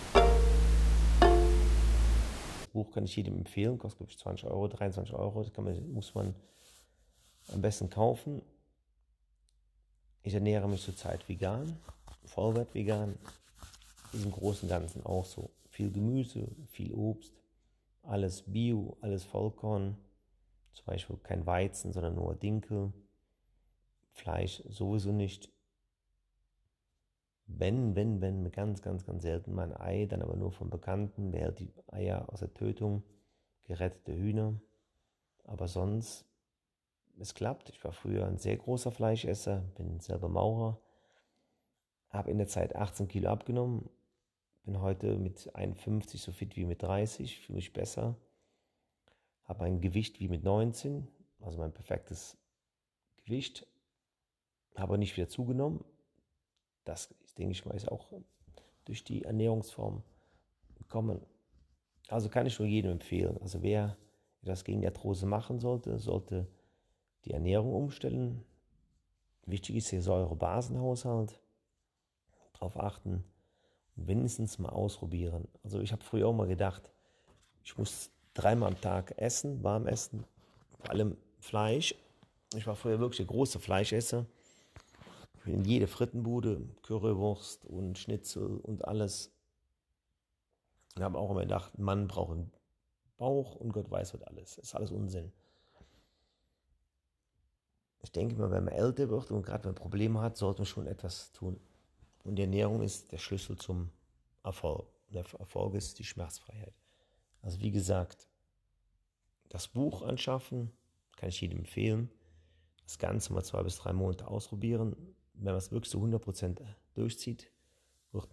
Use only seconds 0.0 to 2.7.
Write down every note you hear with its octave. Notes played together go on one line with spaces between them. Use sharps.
A1 A4 A#4 F5
F4 A4